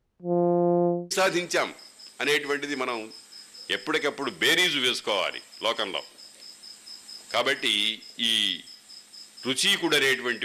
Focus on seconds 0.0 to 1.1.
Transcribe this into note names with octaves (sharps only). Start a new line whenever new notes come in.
F3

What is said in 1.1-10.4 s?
సాధించాం అనేటువంటిది మనం ఎప్పటికప్పుడు బేరీజు వేసుకోవాలి లోకంలో. కాబట్టి ఈ రుచీకుడు అనేటువంటి